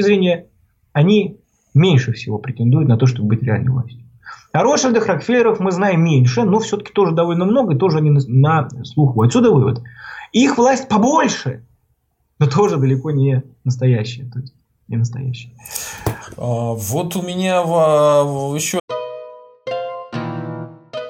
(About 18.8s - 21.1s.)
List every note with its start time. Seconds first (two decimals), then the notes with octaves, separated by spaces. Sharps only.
18.90 B4 D#5
19.67 C5 F5
20.13 A#2 D#3 E3
20.93 B4 D#5